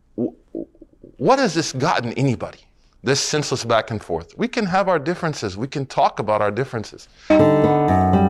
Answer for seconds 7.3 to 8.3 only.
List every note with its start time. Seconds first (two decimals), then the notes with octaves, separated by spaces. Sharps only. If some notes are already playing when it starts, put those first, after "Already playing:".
Already playing: G3 D#4
7.39 D3
7.64 B3
7.88 F#2
8.13 G3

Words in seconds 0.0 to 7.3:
what has this gotten anybody? This senseless back and forth. We can have our differences. We can talk about our differences.